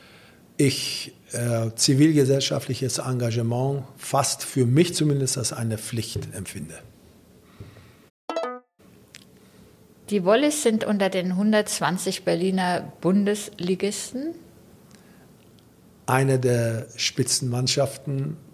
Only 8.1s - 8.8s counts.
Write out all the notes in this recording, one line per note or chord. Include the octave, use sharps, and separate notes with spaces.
E4
E5
B3